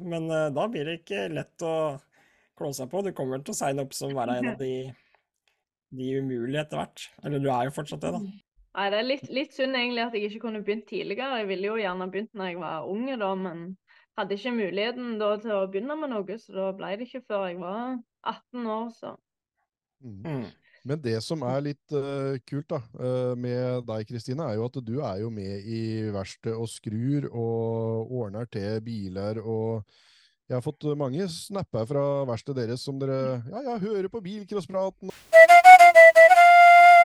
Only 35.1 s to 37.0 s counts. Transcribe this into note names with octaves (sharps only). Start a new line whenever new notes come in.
E5
F5
F#5
F5
E5
E5
F#5
F5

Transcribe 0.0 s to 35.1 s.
Men eh, da blir det ikke lett å klå seg på. Du kommer til å seile opp som være en av de, de umulige etter hvert. Eller du er jo fortsatt det, da. Nei, det er litt, litt synd egentlig at jeg ikke kunne begynt tidligere. Jeg ville jo gjerne begynt når jeg var unge, men hadde ikke muligheten da til å begynne med noe, så da ble det ikke før jeg var 18 år, så. Mm. Mm. Men det som er litt uh, kult da, uh, med deg, Kristine, er jo at du er jo med i verksted og skrur og ordner til biler og jeg har fått mange snapper fra verkstedet deres som dere ja, ja, hører på bilcrosspraten